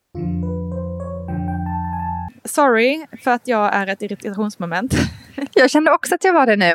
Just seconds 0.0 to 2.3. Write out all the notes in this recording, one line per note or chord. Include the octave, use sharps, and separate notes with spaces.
F2 D3 F3 F4
B4
C5
C#5
F2 D3 F3 G5
G5
A5
A5
G#5
A5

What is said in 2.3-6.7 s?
sorry för att jag är ett irritationsmoment. Jag kände också att jag var det nu.